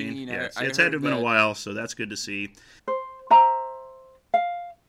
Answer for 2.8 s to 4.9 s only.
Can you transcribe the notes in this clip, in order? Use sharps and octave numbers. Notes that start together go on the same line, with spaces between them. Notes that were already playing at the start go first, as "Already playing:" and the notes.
C5
C5 E5 A#5
F5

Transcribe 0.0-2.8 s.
2014. I- Yes, I it's had to have been a while, so that's good to see.